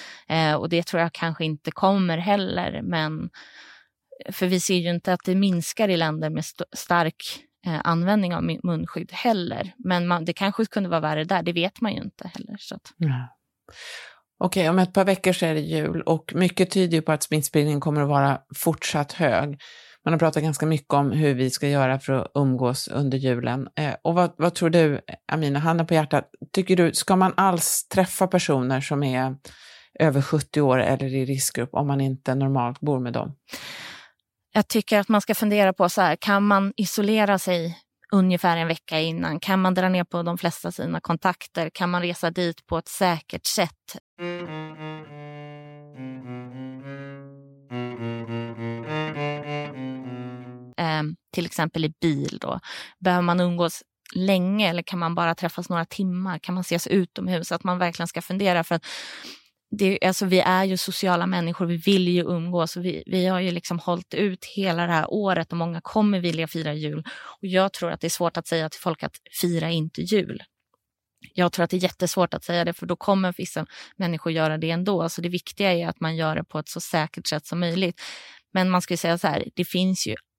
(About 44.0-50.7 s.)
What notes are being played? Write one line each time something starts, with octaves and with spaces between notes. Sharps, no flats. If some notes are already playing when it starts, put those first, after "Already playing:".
F3
D#3
D#3
D3
C3
B2
C3
C#3
B2
A#2
A#2
A#2
D#3
D3
D3
C3
B2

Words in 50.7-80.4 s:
Eh, till exempel i bil då. Behöver man umgås länge eller kan man bara träffas några timmar? Kan man ses utomhus? Att man verkligen ska fundera. för att det, alltså vi är ju sociala människor, vi vill ju umgås. Vi, vi har ju liksom hållit ut hela det här året och många kommer vilja fira jul. Och jag tror att det är svårt att säga till folk att fira inte jul. Jag tror att det är jättesvårt att säga det för då kommer vissa människor göra det ändå. Så det viktiga är att man gör det på ett så säkert sätt som möjligt. Men man ska säga så här, det finns ju